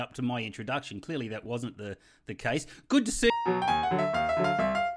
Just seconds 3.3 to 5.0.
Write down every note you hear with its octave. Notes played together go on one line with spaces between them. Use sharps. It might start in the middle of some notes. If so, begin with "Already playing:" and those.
Already playing: A#5
B2 F#3
G5
D#2 G#5
F#5
D3 F#3
E5
D#2 F5
E5
D3 F#3
F5
C2 E5
F5